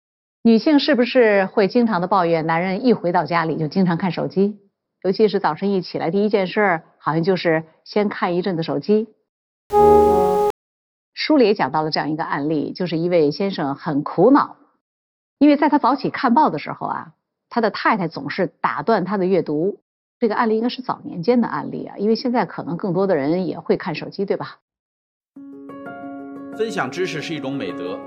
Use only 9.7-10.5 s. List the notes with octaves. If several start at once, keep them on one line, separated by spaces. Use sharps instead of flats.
D#2 G#4
F#3